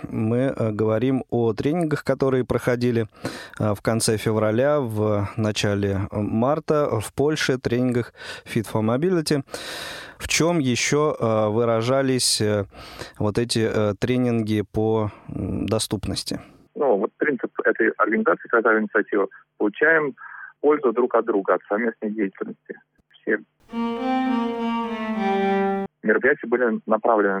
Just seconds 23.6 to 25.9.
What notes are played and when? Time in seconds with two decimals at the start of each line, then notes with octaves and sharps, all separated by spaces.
23.71 A#3
24.01 C4
24.30 A#3
24.59 A#3
24.88 A3
25.18 G3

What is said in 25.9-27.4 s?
мероприятия были направлены